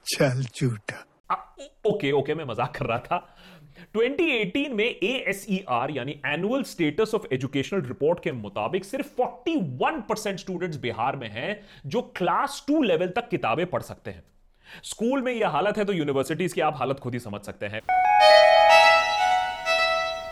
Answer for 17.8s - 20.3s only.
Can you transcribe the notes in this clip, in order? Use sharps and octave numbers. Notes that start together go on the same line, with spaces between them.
F#5
G#5
D#5
E5
F#5
G#5
E5 A#5
F#5
E5